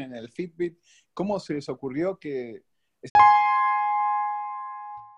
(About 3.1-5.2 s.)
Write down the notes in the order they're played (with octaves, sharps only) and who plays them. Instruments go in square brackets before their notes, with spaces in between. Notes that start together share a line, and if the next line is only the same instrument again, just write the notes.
[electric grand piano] G#5 C6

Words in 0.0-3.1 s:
en el Fitbit. ¿Cómo se les ocurrió que, es